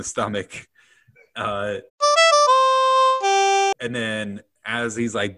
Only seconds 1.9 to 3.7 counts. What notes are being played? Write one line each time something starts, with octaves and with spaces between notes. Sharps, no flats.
D5
E5
D5
C5
G4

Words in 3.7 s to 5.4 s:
and then as he's like